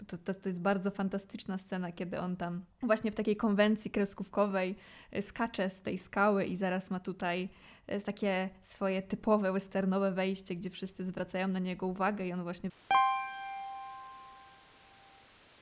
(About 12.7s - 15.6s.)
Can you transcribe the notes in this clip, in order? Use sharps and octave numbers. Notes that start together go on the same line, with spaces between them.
G5 C6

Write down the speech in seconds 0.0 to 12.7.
To, to, to, jest bardzo fantastyczna scena, kiedy on tam właśnie w takiej konwencji kreskówkowej skacze z tej skały i zaraz ma tutaj e, takie swoje typowe westernowe wejście, gdzie wszyscy zwracają na niego uwagę i on właśnie